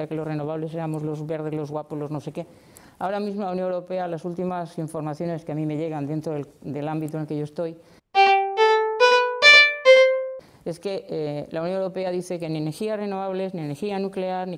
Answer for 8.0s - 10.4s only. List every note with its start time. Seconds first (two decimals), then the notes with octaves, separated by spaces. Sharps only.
8.15 G4
8.58 A4
9.00 B4
9.43 D5
9.85 C5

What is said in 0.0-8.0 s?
de que los renovables éramos los verdes, los guapos, los no sé qué. Ahora mismo la Unión Europea, las últimas informaciones que a mí me llegan dentro del, ámbito en el que yo estoy,